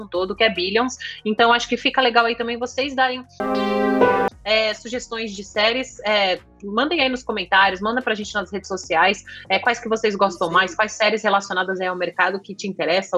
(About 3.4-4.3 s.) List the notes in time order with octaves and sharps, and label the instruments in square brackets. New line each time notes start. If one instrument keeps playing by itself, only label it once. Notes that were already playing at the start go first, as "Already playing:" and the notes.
Already playing: [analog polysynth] G#3 C4 G4
G4
[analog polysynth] G3 [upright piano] B4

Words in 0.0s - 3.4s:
um todo, que é Billions. Então, acho que fica legal aí também vocês darem